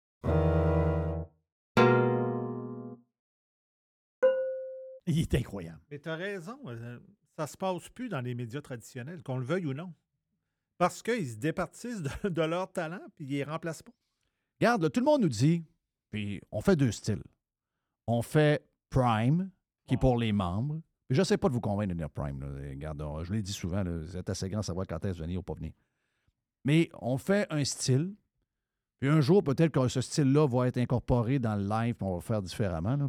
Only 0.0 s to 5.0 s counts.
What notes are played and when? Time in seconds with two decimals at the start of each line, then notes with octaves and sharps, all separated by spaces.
0.24 E2 D#3
1.77 B2 G#3 A#3 F4
4.23 C5